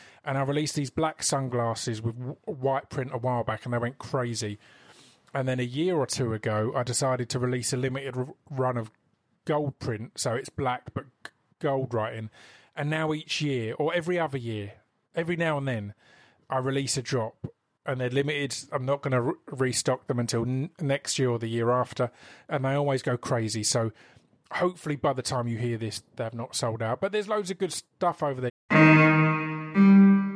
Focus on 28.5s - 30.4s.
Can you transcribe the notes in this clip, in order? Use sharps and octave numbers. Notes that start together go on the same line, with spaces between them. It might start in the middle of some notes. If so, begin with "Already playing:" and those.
D#3
G3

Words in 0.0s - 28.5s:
And I released these black sunglasses with white print a while back, and they went crazy. And then a year or two ago, I decided to release a limited run of gold print, so it's black but gold writing. And now each year, or every other year, every now and then, I release a drop and they're limited. I'm not going to re- restock them until n- next year or the year after, and they always go crazy. So hopefully by the time you hear this, they've not sold out. But there's loads of good stuff over there.